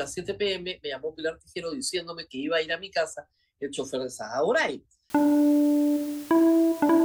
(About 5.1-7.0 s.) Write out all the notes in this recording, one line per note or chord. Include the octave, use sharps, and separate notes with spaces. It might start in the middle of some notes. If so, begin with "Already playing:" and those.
D4
E4
D4
E4